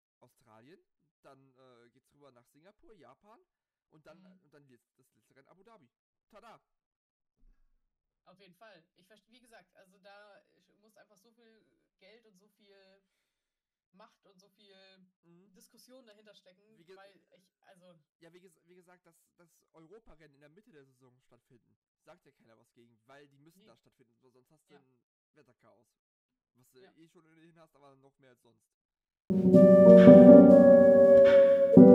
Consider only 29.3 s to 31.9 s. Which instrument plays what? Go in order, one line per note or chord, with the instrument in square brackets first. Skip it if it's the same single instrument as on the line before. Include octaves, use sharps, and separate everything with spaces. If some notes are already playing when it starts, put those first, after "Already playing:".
Already playing: [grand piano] F#3 G3 A#3
F#3
[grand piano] G3 [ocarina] D5
[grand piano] F#3 A#3
G3 B3
A#3 C#4
[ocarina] C#5
A#4
[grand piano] G3 B3 [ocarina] B4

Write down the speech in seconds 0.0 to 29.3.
Australien, dann geht's rüber nach Singapur, Japan und dann, Mhm. und dann das letzte Rennen Abu Dhabi. Tada! Auf jeden Fall. Ich verstehe, wie gesagt, also da muss einfach so viel Geld und so viel Macht und so viel Mhm. Diskussion dahinter stecken, Wie weil ich, also, Ja, wie, ges wie gesagt, dass das Europarennen in der Mitte der Saison stattfinden, sagt ja keiner was gegen, weil die müssen Nee. da stattfinden, so- sonst hast du Ja. ein Wetterchaos. Was du Ja. eh schon ohnehin hast, aber noch mehr als sonst.